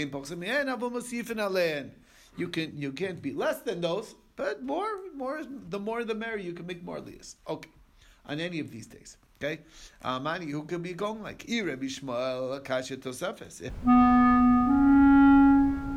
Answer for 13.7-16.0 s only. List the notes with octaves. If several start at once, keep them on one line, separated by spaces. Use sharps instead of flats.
B3
C#4